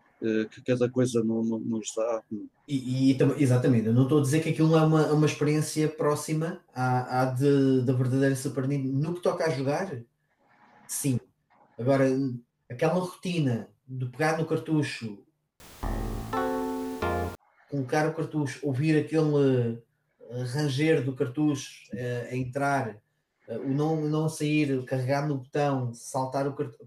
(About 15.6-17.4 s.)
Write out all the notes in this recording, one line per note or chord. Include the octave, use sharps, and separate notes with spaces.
E1 A1
C4 F#4 A4
F2 G#3 A#3 F4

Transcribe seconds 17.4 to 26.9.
colocar o cartucho, ouvir aquele ranger do cartucho, a entrar, o não, não sair, carregar no botão, saltar o cartucho.